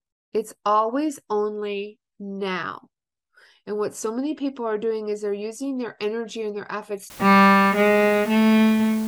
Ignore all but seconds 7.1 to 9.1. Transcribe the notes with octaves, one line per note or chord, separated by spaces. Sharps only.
G3
G#3
A3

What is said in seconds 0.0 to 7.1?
It's always only now. And what so many people are doing is they're using their energy and their efforts